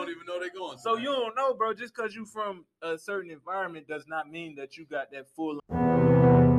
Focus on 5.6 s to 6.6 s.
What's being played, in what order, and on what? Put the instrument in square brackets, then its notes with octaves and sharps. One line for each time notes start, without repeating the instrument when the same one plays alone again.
[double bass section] E2 C3 B3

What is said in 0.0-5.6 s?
don't even know they going. So you don't know, bro. Just because you from a certain environment does not mean that you got that full